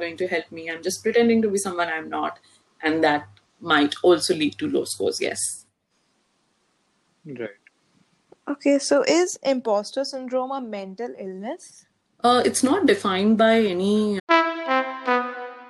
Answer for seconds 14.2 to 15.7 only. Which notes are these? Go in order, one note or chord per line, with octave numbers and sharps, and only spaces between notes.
E4
C4
B3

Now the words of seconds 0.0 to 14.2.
going to help me. I'm just pretending to be someone I'm not. And that might also lead to low scores, yes. Right. Okay, so is imposter syndrome a mental illness? Uh, it's not defined by any